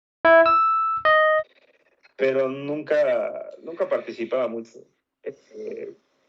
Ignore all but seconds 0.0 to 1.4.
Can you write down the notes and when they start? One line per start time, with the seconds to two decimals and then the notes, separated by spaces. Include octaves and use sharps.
0.25 E4
0.46 E6
1.05 D#5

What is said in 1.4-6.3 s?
pero nunca, nunca participaba mucho. Eh,